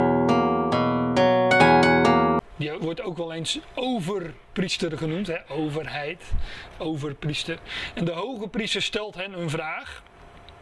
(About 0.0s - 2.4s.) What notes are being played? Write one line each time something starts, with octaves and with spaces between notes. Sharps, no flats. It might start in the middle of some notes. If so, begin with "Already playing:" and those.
Already playing: E2 B2 F#3
A#3
B2
F#3
F#5
E2 G#5
F#5
A#3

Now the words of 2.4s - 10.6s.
Die wordt ook wel eens overpriester genoemd, hè? overheid, overpriester. En de hoge priester stelt hen een vraag.